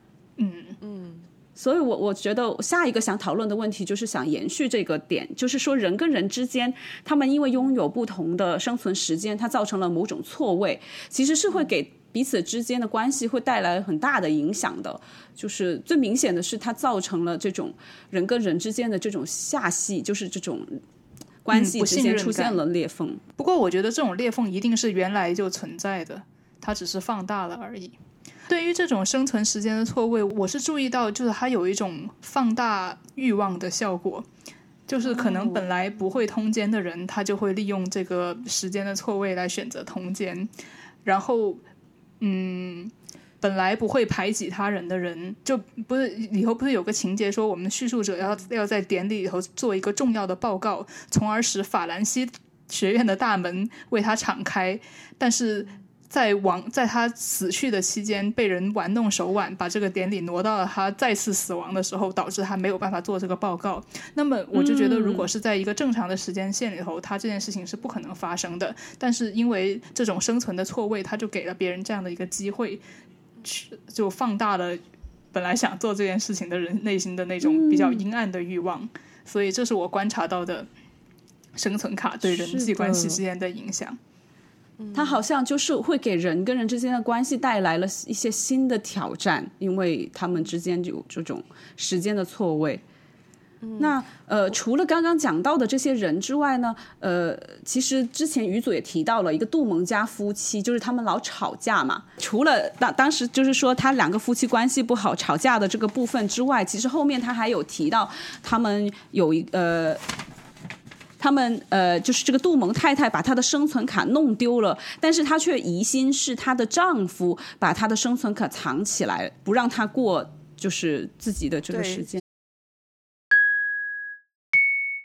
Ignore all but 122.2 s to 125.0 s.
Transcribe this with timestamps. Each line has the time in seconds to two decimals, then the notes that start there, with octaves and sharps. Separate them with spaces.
123.31 G#6
124.53 C#7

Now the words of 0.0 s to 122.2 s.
嗯嗯，所以我我觉得下一个想讨论的问题就是想延续这个点，就是说人跟人之间，他们因为拥有不同的生存时间，它造成了某种错位，其实是会给彼此之间的关系会带来很大的影响的。就是最明显的是，它造成了这种人跟人之间的这种下戏，就是这种。关系之间出现了裂缝，不过我觉得这种裂缝一定是原来就存在的，它只是放大了而已。对于这种生存时间的错位，我是注意到，就是它有一种放大欲望的效果，就是可能本来不会通奸的人，他就会利用这个时间的错位来选择通奸，然后，嗯。本来不会排挤他人的人，就不是里头不是有个情节说，我们叙述者要要在典礼里头做一个重要的报告，从而使法兰西学院的大门为他敞开。但是在亡在他死去的期间，被人玩弄手腕，把这个典礼挪到了他再次死亡的时候，导致他没有办法做这个报告。那么我就觉得，如果是在一个正常的时间线里头，他这件事情是不可能发生的。但是因为这种生存的错位，他就给了别人这样的一个机会。就放大了本来想做这件事情的人内心的那种比较阴暗的欲望，所以这是我观察到的生存卡对人际关系之间的影响。它好像就是会给人跟人之间的关系带来了一些新的挑战，因为他们之间有这种时间的错位。那呃，除了刚刚讲到的这些人之外呢，呃，其实之前于祖也提到了一个杜蒙家夫妻，就是他们老吵架嘛。除了当当时就是说他两个夫妻关系不好吵架的这个部分之外，其实后面他还有提到他们有一呃。他们呃，就是这个杜蒙太太把她的生存卡弄丢了，但是她却疑心是她的丈夫把她的生存卡藏起来，不让她过就是自己的这个时间。